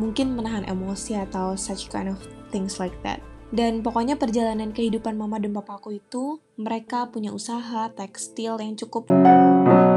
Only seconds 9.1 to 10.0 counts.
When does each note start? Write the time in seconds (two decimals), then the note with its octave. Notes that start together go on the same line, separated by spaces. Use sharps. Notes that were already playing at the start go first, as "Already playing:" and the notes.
Already playing: C#3 F#3 E5
9.25 F#5
9.66 B2 F#3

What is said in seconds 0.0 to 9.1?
mungkin menahan emosi atau such kind of things like that dan pokoknya perjalanan kehidupan mama dan papaku itu, mereka punya usaha tekstil yang cukup